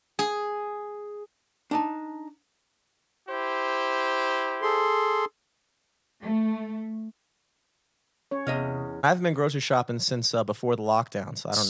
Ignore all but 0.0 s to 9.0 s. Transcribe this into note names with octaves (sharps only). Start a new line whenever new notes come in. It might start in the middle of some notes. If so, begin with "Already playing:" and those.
G#4
D4 D#4 A5
E4 G4 C5
G#4 A4 C6
A3
C#4 C#5
E2 C3 D#5 F5